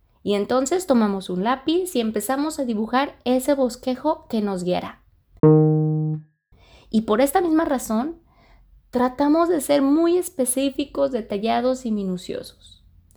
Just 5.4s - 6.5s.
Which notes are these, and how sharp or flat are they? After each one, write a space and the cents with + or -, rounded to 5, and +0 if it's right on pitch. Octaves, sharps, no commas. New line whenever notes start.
D#3 -10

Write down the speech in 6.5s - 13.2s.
Y por esta misma razón, tratamos de ser muy específicos, detallados y minuciosos,